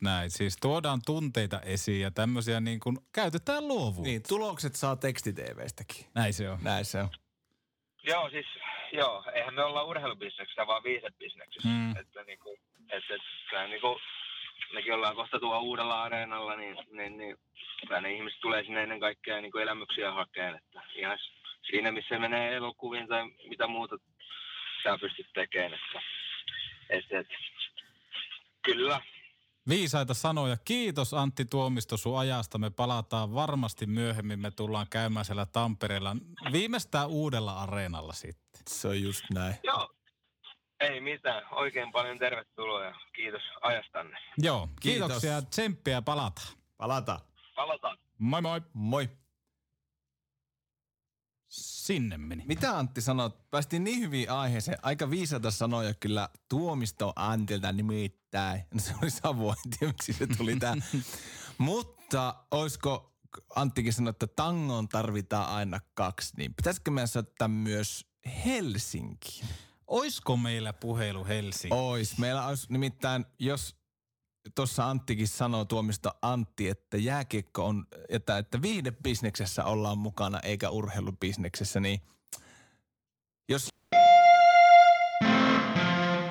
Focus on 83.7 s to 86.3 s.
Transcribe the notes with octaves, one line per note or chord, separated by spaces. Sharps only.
F5
A3 C4
F3